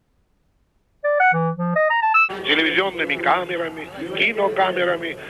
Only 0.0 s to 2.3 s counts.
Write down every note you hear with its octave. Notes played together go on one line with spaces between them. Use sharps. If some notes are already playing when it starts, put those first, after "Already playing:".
D5
F#5
E3
F3
D#5
A#5
A5
E6